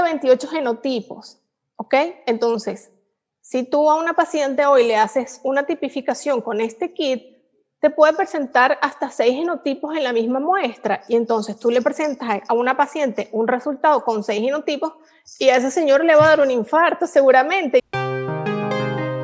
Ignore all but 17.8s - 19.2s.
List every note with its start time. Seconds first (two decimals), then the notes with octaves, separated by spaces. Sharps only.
17.93 C3 G4
18.11 C3
18.28 D#3
18.46 G#3 G#4
18.63 C3
18.71 C5
18.80 C3
18.98 D#4